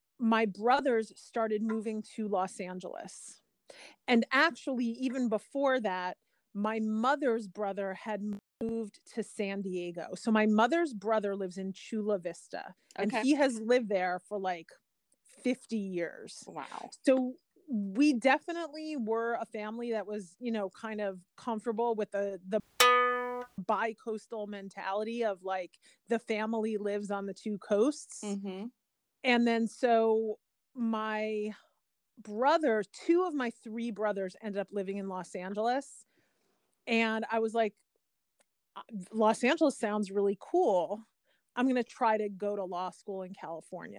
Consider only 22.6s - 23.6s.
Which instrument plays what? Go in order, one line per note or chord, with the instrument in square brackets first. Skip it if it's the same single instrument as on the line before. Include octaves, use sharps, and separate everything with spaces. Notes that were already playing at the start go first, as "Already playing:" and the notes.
[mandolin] B3